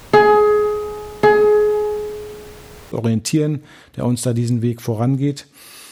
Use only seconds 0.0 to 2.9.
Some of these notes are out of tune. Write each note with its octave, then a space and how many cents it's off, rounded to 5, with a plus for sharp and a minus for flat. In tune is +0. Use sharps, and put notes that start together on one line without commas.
G#4 +20
G#4 +25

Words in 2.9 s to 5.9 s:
orientieren, der uns da diesen Weg vorangeht.